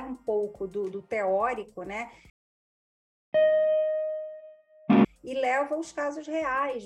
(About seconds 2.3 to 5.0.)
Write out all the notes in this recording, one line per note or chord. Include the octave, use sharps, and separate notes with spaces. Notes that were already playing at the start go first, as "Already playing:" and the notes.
D#5
G#3 A#3 C#4 F4 F#4 A#4